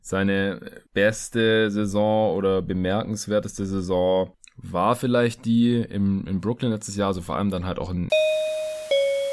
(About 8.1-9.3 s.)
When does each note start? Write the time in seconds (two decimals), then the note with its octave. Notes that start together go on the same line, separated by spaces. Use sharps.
8.12 D#5
8.91 C#5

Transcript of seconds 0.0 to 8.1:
Seine beste Saison oder bemerkenswerteste Saison war vielleicht die im, in Brooklyn letztes Jahr, also vor allem dann halt auch in,